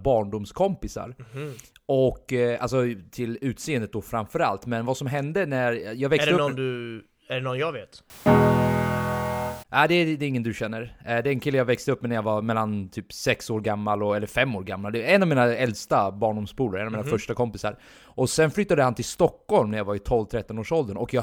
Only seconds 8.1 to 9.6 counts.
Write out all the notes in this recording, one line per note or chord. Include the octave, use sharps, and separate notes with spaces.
E2 B2 G#3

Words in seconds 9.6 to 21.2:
Nej, det är, det är ingen du känner. Eh, Det är en kille jag växte upp med när jag var mellan typ 6 år gammal och, eller 5 år gammal. Det är en av mina äldsta barndomspolare, en av mina första kompisar. Och sen flyttade han till Stockholm när jag var i 12-13 års åldern och jag